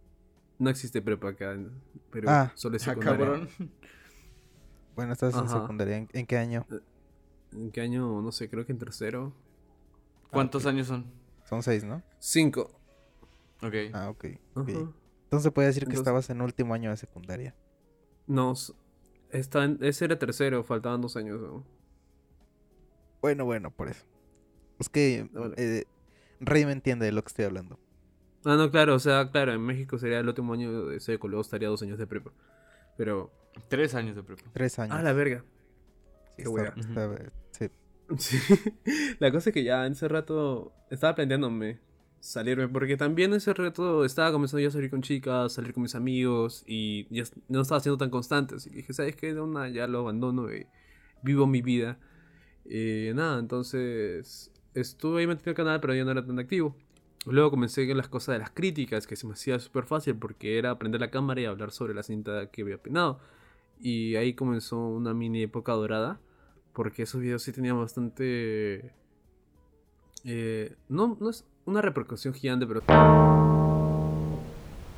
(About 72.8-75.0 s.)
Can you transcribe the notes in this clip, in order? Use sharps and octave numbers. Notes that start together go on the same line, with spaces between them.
D#2 D#3 A3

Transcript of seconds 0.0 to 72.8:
no existe prepa acá en Perú, Ah. solo es Ah, secundaria. cabrón. Bueno, estabas en secundaria. ¿En, en qué año? ¿En qué año? No sé, creo que en tercero. ¿Cuántos años son? Son seis, ¿no? Cinco. Ok. Ah, ok. ok. Ajá. Entonces puede decir que Entonces- estabas en último año de secundaria. No, s- está en- ese era tercero, faltaban dos años. ¿no? Bueno, bueno, por eso. Es que Vale. eh, Rey me entiende de lo que estoy hablando. Ah, no, claro, o sea, claro, en México sería el último año de seco, luego estaría dos años de prepa. Pero, Tres años de prepa. Tres años. ah, la verga. Sí, qué está- está- sí. Sí. La cosa es que ya en ese rato estaba planteándome salirme, porque también ese rato estaba comenzando ya a salir con chicas, salir con mis amigos, y ya no estaba siendo tan constante. Así que dije, ¿sabes qué? De una ya lo abandono y vivo mi vida. Y nada, entonces estuve ahí metido el canal, pero ya no era tan activo. Luego comencé con las cosas de las críticas, que se me hacía súper fácil porque era prender la cámara y hablar sobre la cinta que había opinado. Y ahí comenzó una mini época dorada, porque esos videos sí tenían bastante... eh, no, no es una repercusión gigante, pero